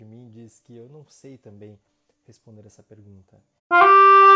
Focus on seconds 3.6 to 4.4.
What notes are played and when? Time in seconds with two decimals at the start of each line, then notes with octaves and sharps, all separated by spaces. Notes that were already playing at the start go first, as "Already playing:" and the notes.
3.72 F4
3.81 G4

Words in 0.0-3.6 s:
mim diz que eu não sei também responder essa pergunta.